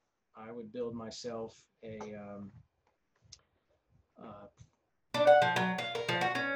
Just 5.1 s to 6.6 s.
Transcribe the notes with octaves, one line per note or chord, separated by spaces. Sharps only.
D4
F#5
F3
F#3
F4
A#4
F3
F#4
C#4